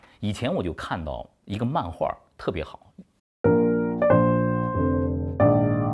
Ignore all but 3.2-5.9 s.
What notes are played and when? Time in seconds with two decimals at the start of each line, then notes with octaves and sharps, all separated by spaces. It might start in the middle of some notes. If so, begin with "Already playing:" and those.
3.44 A#1 A#2 F3 A#4
4.02 D5
4.10 A#1 A#2 F3 C5
4.74 F1 F2 D3
5.40 A#1 G#2 D#3 D5